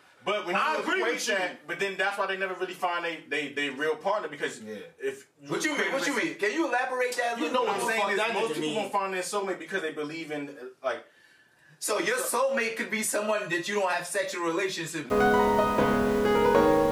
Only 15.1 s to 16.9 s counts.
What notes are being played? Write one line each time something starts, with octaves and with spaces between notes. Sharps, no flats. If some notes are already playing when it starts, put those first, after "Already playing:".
Already playing: C#3 G#3 B3 D#5
F#5
B5
A#5
D#5
C#3 G#3 B3 B4
G#4
A#4
B4
D#3 A#3 C#5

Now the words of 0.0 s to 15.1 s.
But when I agree with that, you. but then that's why they never really find they they, they real partner because yeah. if what you mean, what you mean? Can you elaborate that? You know what I'm saying? Is most people won't find their soulmate because they believe in uh, like so your soulmate could be someone that you don't have sexual relationship with.